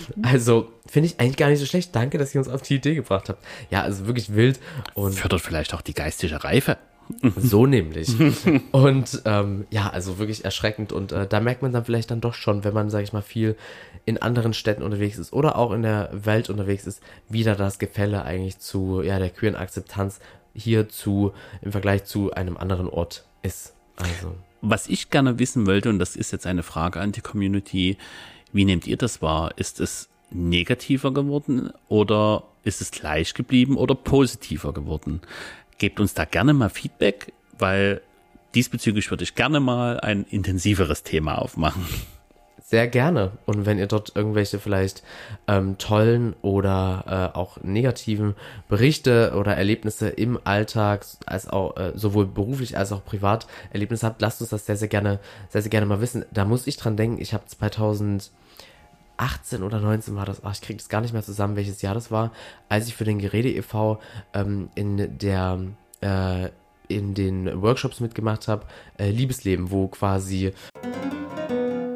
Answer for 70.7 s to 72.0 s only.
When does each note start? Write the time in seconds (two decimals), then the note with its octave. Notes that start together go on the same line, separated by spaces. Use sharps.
70.75 D2
70.83 B3
70.92 C#3 F#3 C4
71.02 C#4
71.11 F2 D4
71.30 C#3 F3
71.37 D#4
71.49 D#2 B3
71.68 C#3 F3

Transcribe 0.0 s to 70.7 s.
Also finde ich eigentlich gar nicht so schlecht. Danke, dass ihr uns auf die Idee gebracht habt. Ja, also wirklich wild. Und fördert vielleicht auch die geistige Reife. So nämlich. Und ähm, ja, also wirklich erschreckend. Und äh, da merkt man dann vielleicht dann doch schon, wenn man, sag ich mal, viel in anderen Städten unterwegs ist oder auch in der Welt unterwegs ist, wieder das Gefälle eigentlich zu ja, der queeren Akzeptanz hier zu im Vergleich zu einem anderen Ort ist. Also. Was ich gerne wissen wollte, und das ist jetzt eine Frage an die Community, wie nehmt ihr das wahr? Ist es negativer geworden oder ist es gleich geblieben oder positiver geworden? Gebt uns da gerne mal Feedback, weil diesbezüglich würde ich gerne mal ein intensiveres Thema aufmachen. Sehr gerne. Und wenn ihr dort irgendwelche vielleicht ähm, tollen oder äh, auch negativen Berichte oder Erlebnisse im Alltag, als auch äh, sowohl beruflich als auch privat Erlebnisse habt, lasst uns das sehr, sehr gerne, sehr, sehr gerne mal wissen. Da muss ich dran denken, ich habe 2018 oder 19 war das, ach, ich kriege das gar nicht mehr zusammen, welches Jahr das war, als ich für den Gerede e.V. Ähm, in der äh, in den Workshops mitgemacht habe, äh, Liebesleben, wo quasi